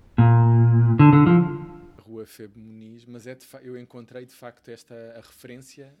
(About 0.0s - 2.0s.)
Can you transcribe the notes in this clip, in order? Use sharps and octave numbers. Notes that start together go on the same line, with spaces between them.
A#2
D3
D3
F3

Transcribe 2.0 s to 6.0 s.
Rua Febo Muniz, mas é de eu encontrei de facto esta a referência